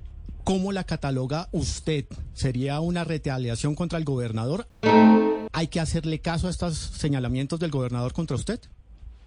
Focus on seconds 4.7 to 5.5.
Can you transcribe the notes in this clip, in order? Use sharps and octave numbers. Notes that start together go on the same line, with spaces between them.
A3 C4 D#4